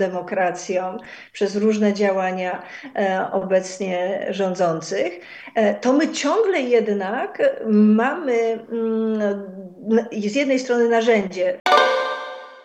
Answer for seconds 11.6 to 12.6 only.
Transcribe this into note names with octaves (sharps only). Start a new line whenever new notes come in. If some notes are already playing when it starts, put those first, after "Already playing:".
F#4
D5
C5